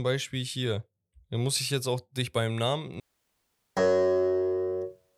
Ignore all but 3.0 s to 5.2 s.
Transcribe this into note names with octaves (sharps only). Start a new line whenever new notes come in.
F#2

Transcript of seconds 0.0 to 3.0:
Beispiel hier. Da muss ich jetzt auch dich beim Namen